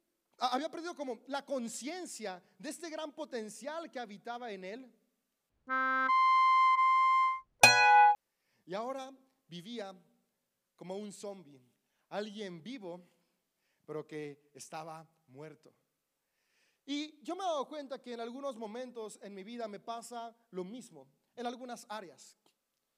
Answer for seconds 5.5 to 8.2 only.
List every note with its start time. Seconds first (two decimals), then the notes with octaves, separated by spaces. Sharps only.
5.70 C4
6.09 C6
6.77 C6
7.63 B4 G#5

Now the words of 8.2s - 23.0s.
y ahora vivía como un zombie, alguien vivo, pero que estaba muerto. Y yo me he dado cuenta que en algunos momentos en mi vida me pasa lo mismo, en algunas áreas.